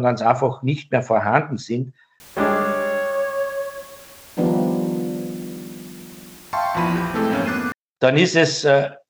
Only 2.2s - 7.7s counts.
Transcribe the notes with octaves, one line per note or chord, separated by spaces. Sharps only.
G3 G#3 D4 C#5
D#3 F3 G3 B3 D4 D#4
E5 F5 G5 A5 C6 C#6
A#1 E2 E3 F3 B5 D#7
G4 G6
C3 E3 G#3 A3 C4 A4
F2 G#2 A#3 C#4
B3 D6 F#6 A6 C7 D#7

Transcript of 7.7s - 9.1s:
dann ist es äh,